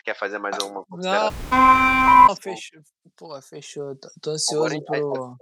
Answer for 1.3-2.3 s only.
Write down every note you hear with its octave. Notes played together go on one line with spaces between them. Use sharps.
C4
B5 C6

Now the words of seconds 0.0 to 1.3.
Quer fazer mais alguma consideração?